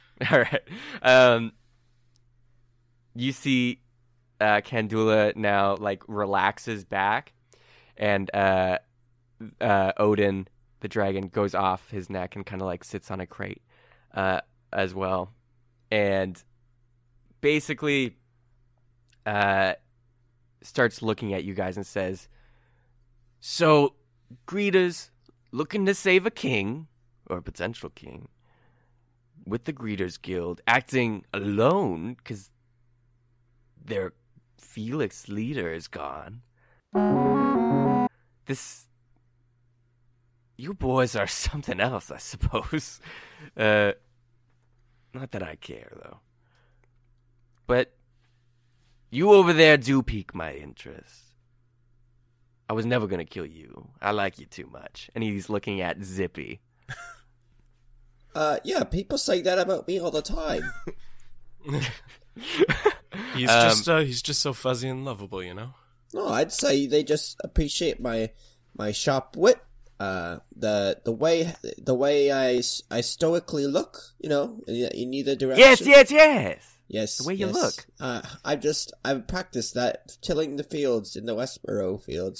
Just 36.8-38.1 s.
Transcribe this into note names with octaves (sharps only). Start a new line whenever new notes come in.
G#3 F#4
C#3
B3
G#3
B3 C#4
A#3 F#4
C#3
G#3 B3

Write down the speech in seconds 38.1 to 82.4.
This. You boys are something else, I suppose. Uh, not that I care, though. But you over there do pique my interest. I was never gonna kill you. I like you too much. And he's looking at Zippy. Uh, yeah, people say that about me all the time. He's Um, just uh, he's just so fuzzy and lovable, you know. no, I'd say they just appreciate my my sharp wit. Uh, the the way the way I, s- I stoically look, you know, in, in either direction. Yes, yes, yes! yes. the way you yes. look. Uh, I just I've practiced that tilling the fields in the Westboro fields.